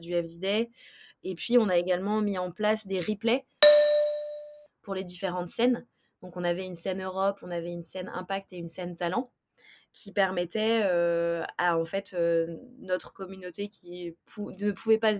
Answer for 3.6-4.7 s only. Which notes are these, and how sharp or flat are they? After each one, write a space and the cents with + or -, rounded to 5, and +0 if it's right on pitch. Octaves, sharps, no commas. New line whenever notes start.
D5 +20